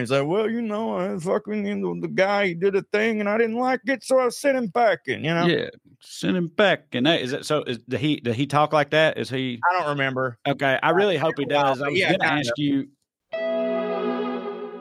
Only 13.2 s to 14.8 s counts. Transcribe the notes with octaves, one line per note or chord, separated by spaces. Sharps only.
F#3 B3 G#4 E5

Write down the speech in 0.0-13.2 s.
He's like, well, you know, I fucking you know, the guy he did a thing and I didn't like it, so I sent him packing. You know, Yeah, send him back. And that is it. So is did he did he talk like that? Is he I don't remember. okay? I really hope he does. I was yeah, going to ask you